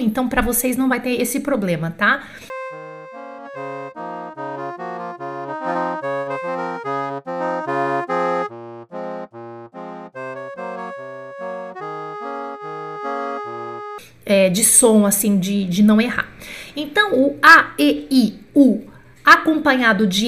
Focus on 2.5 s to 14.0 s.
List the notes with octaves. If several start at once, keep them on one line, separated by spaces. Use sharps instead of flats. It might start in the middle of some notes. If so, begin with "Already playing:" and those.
Already playing: C5
D#3
A#3 C#4
C#5
C#3 C5
F3 A#3 D#4
C#3 D#4
F4
F3 A#3 F#4
F4
C#3 F4
D#4
C4
F3 F4
D#4
C#3 C#5
C5
F3 C4
A#4
C#3 G#4
F3 C4
D#4
C#3 F4
F3 C4 G#4
A#2
F3 G#3 C4
A#2
F3 G#3 C4
C3 C5
C#5
F#3 A#3 C5
C#5
C3
F#3 A#3
F#4
D#3 G#4
A#3 C#4
D#3
A#3 C#4
A#2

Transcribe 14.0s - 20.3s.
É, de som, assim, de, de não errar. Então, o A, E, I, U, acompanhado de